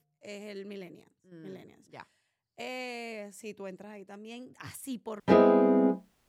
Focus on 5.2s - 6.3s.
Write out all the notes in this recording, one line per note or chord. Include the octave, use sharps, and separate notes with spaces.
G3 G#3 B3 C4 E4 G#4